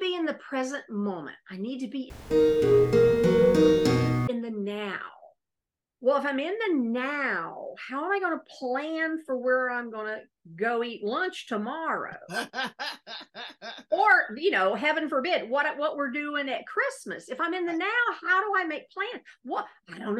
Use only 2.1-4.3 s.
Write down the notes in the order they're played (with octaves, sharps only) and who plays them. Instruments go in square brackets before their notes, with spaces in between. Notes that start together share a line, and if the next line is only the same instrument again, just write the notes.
[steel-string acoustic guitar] D#4 [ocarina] A#4
[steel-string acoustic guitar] B2 [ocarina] G#4
[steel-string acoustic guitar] A#3 [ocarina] A#4
[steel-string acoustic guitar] F#3 [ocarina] B4
[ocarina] A#4
B4
[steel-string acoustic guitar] D#4 [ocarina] A#4
[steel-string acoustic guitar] B2